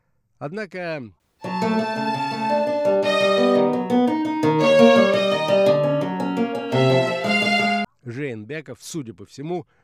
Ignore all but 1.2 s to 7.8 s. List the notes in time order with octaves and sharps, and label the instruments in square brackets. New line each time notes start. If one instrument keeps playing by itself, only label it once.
[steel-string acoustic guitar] F#3 [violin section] A5
[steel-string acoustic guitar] A3
A3
C#3
C#3
A3
D4
D4
G3
[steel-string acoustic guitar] G3 [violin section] D#5
[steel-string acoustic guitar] G3
B3
D#3
F#3
B3
D#4
D#4
D#3
[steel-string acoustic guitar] D#2 [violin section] C#5
[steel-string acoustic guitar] A#3
G3
[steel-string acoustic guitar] G3 [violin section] D#5
[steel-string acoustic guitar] D#3
G3
D3
C#4
F#3
C#4
A#3
C#4
[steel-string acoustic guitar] C3 [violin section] E5
[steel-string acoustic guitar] F3
F3
[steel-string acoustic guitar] G#3 [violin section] F5
[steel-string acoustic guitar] G#3
G#3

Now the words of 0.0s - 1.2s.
Однако